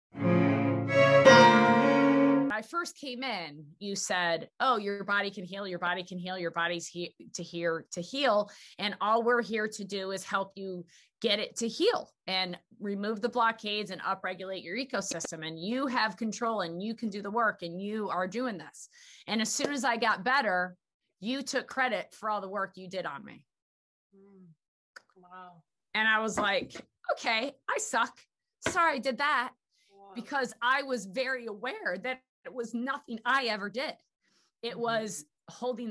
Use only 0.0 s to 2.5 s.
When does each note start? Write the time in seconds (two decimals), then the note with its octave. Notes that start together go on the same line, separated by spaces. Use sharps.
0.14 A2 C#3 F3
0.90 C#3 C#5 E5
1.25 A#2 D3 A3 A#3 C5
1.79 C#4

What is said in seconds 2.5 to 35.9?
I first came in, you said, "Oh, your body can heal. Your body can heal. Your body's he- to here to heal, and all we're here to do is help you get it to heal and remove the blockades and upregulate your ecosystem. And you have control, and you can do the work, and you are doing this." And as soon as I got better, you took credit for all the work you did on me. Mm. Wow. And I was like, "Okay, I suck. Sorry, I did that." Because I was very aware that it was nothing I ever did. It mm-hmm. was holding